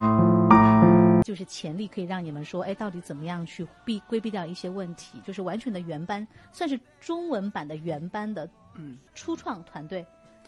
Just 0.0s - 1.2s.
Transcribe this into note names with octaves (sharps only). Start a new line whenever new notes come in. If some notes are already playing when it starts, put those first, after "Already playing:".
Already playing: A2 C6 D#6
F3
A2 A#5 D6
F3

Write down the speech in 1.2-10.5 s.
就是潜力可以让你们说，哎，到底怎么样去避规避掉一些问题？就是完全的原班，算是中文版的原班的嗯初创团队。